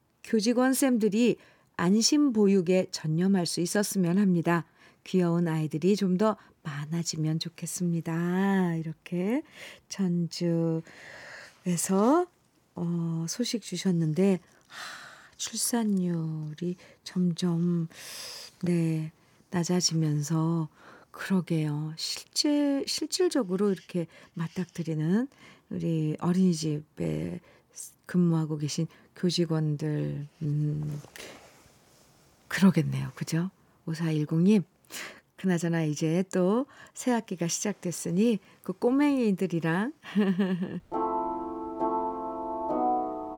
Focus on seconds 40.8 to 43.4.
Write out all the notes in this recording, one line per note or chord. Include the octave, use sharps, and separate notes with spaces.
F3 A3 C4 E4
F3 A3 C4 E4
F#3 B3 D#4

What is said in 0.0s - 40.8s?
교직원 쌤들이 안심 보육에 전념할 수 있었으면 합니다. 귀여운 아이들이 좀 더 많아지면 좋겠습니다. 이렇게 전주에서 어, 소식 주셨는데 하, 출산율이 점점 네 낮아지면서 그러게요. 실제 실질적으로 이렇게 맞닥뜨리는 우리 어린이집에 근무하고 계신 교직원들 음 그러겠네요. 그죠? 5410님 그나저나 이제 또 새 학기가 시작됐으니 그 꼬맹이들이랑